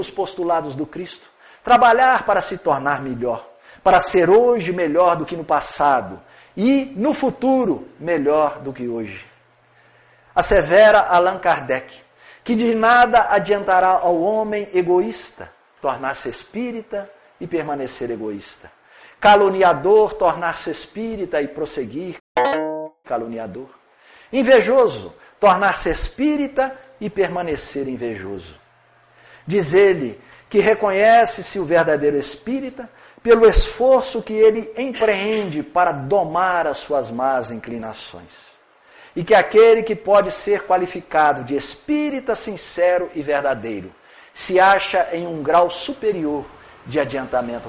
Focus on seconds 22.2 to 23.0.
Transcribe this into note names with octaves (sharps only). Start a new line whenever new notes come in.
B2
C#4
D#3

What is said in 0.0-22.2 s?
os postulados do Cristo, trabalhar para se tornar melhor, para ser hoje melhor do que no passado e no futuro melhor do que hoje. Assevera Allan Kardec que de nada adiantará ao homem egoísta tornar-se espírita e permanecer egoísta. Caluniador, tornar-se espírita e prosseguir